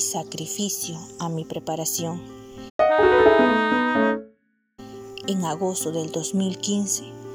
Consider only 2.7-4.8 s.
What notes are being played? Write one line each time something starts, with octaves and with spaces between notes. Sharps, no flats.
D#5 F#5
D#4
G#4
F#4 A4
B4
A4
E4 G#4
B3
A3
B3
A3 C#4